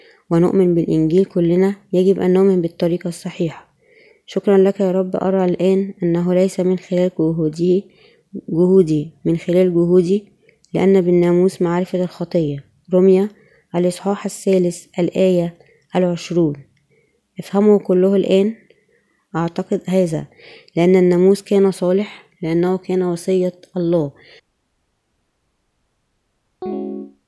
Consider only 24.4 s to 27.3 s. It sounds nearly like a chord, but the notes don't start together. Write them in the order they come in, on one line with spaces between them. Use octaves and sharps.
F#4 G#3 E4 C#4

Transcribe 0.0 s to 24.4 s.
ونؤمن بالإنجيل كلنا. يجب أن نؤمن بالطريقة الصحيحة. شكرا لك يا رب. أرى الآن أنه ليس من خلال جهودي جهودي من خلال جهودي لأن بالناموس معرفة الخطية. رمية الإصحاح الثالث الآية العشرون. افهموا كله الآن. أعتقد هذا لأن الناموس كان صالح لأنه كان وصية الله.